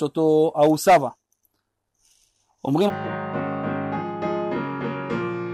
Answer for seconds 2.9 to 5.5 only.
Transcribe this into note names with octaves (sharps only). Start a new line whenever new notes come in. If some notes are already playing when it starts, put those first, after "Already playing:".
Already playing: G#2 D#3 F#3
G#2 D#3 F#3
G#2 D#3 A#3 C#4 F#4
G#2 D#3 A#3 C#4 F#4
F3 G#3 D#4 G#4
F3 G#3 D#4 G#4
C#3 F#3 A#3
C#3 F#3 A#3
A#2 F3 A#3